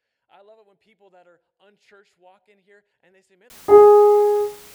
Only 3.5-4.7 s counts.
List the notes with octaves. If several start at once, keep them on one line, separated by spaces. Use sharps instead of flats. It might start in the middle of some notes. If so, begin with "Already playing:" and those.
G#4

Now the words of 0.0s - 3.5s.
I love it when people that are unchurched walk in here and they say, Man,